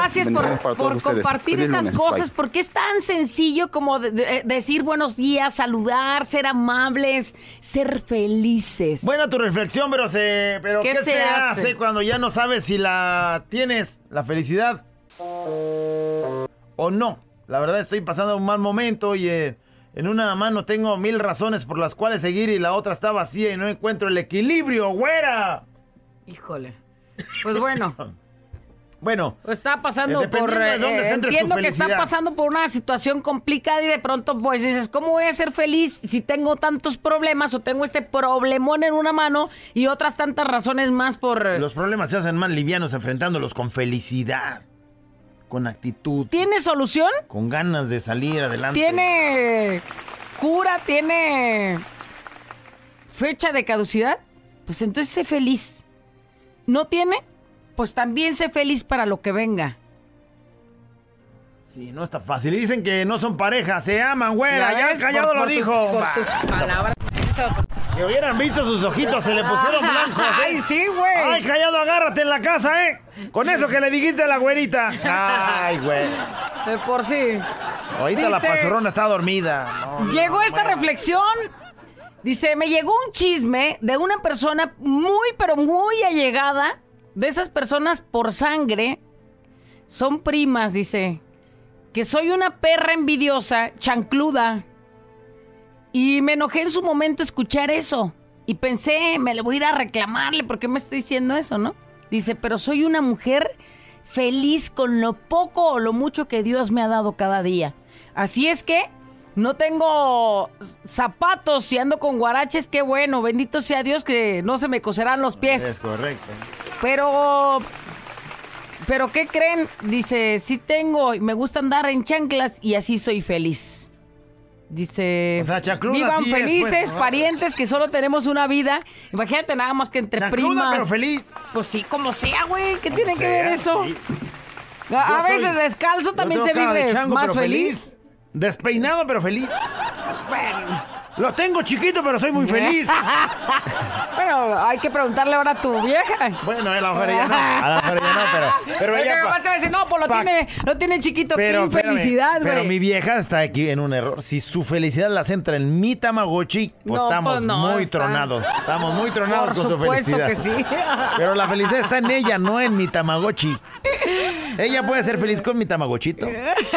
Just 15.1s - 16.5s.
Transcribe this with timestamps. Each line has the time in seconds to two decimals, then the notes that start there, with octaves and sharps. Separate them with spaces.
15.20 F3
15.45 D#3
16.23 C3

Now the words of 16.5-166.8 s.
o no? La verdad estoy pasando un mal momento y eh, en una mano tengo mil razones por las cuales seguir y la otra está vacía y no encuentro el equilibrio, güera. Híjole. Pues bueno, Bueno, está pasando Eh, por... de eh, entiendo que está pasando por una situación complicada y de pronto pues dices, ¿cómo voy a ser feliz si tengo tantos problemas o tengo este problemón en una mano y otras tantas razones más por... los problemas se hacen más livianos enfrentándolos con felicidad. con actitud, ¿Tiene solución? con ganas de salir adelante. ¿Tiene cura? ¿Tiene fecha de caducidad? Pues entonces sé feliz. ¿No tiene? Pues también sé feliz para lo que venga. Sí, no está fácil. Dicen que no son pareja, se aman, güera. Ya, callado Por- lo por tus- dijo. por tus palabras. Que hubieran visto sus ojitos, se le pusieron blancos. ¿eh? Ay, sí, güey. Ay, callado, agárrate en la casa, ¿eh? Con eso que le dijiste a la güerita. Ay, güey. De por sí. Ahorita la pazurrona está dormida. No, no, Llegó no, esta bueno. reflexión. Dice, me llegó un chisme de una persona muy, pero muy allegada. De esas personas por sangre. Son primas, dice. Que soy una perra envidiosa, chancluda. Y me enojé en su momento escuchar eso. Y pensé, me le voy a ir a reclamarle. ¿Por qué me está diciendo eso, no? Dice, pero soy una mujer feliz con lo poco o lo mucho que Dios me ha dado cada día. Así es que no tengo zapatos y ando con guaraches, qué bueno, bendito sea Dios que no se me coserán los Es pies. correcto. Pero, pero ¿qué creen? Dice, sí tengo, y me gusta andar en chanclas y así soy feliz. Dice, O sea, chancluda vivan sí es, felices, pues, ¿no? parientes, que solo tenemos una vida. Imagínate nada más que entre primas. pero feliz. Pues sí, como sea, güey. ¿Qué tiene que ver eso? sí. A, a Yo estoy- veces descalzo también se vive chango, más feliz. Despeinado, pero feliz. Lo tengo chiquito, pero soy muy feliz. bueno, hay que preguntarle ahora a tu vieja. bueno, a la mujer ya no. A la mujer ya no, pero, pero ella. te va a decir, no, pues lo tiene, lo tiene chiquito. Pero, Qué infelicidad, güey. pero mi vieja está aquí en un error. Si su felicidad la centra en mi Tamagotchi, pues No, estamos pues no, muy tronados. Estamos muy tronados Por con su felicidad. que sí. Pero la felicidad está en ella, no en mi Tamagotchi. Ella puede ser feliz con mi Tamagotchito.